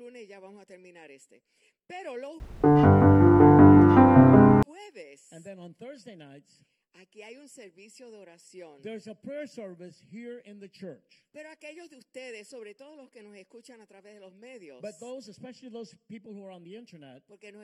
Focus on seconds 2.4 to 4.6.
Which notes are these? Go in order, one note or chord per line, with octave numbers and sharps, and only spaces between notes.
D3
G2
G2
F3
D3
G2
F3
C4
C3
G#3